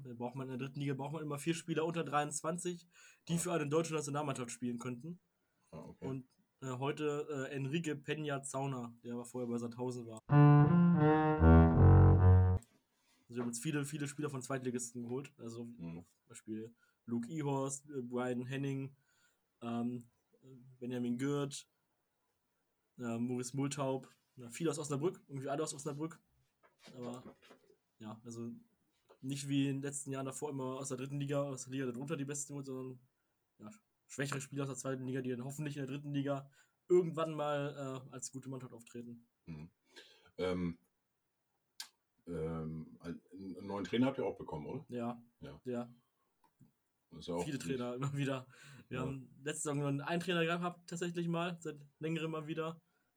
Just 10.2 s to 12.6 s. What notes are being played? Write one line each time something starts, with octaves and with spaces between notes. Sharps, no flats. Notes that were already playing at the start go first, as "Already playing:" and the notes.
D3
F3
D#3
E2
F#1
F#2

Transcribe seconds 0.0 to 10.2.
Da braucht man in der dritten Liga braucht man immer vier Spieler unter 23, die für eine deutsche Nationalmannschaft spielen könnten. Ah, okay. Und äh, heute äh, Enrique Peña Zauner, der aber vorher bei Sandhausen war.